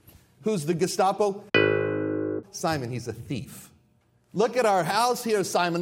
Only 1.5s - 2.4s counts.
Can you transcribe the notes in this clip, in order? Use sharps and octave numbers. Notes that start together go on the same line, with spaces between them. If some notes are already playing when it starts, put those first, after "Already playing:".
G#1 B4